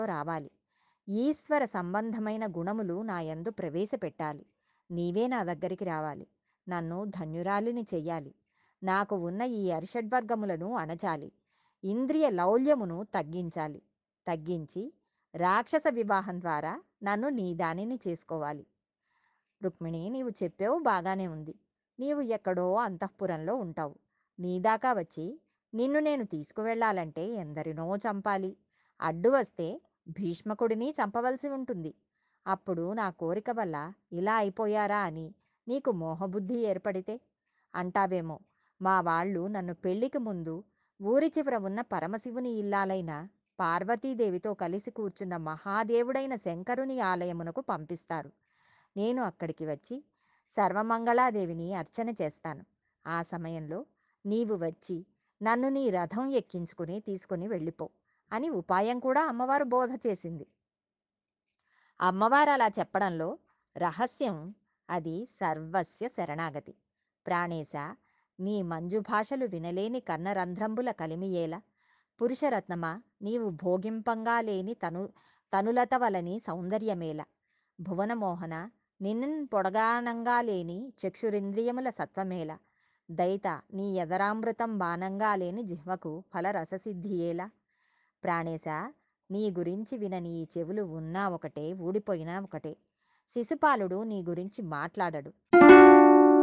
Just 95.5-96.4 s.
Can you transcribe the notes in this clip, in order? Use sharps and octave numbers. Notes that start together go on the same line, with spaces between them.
F4
D4
F#4